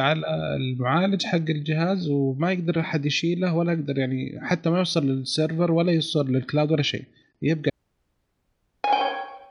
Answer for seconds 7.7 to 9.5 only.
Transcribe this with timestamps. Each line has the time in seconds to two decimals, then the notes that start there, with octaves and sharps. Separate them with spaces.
8.84 G#5
8.93 G5
9.01 C#5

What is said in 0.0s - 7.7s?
على المعالج حق الجهاز وما يقدر أحد يشيله ولا يقدر يعني حتى ما يوصل لل server ولا يوصل لل cloud ولا شيء. يبقى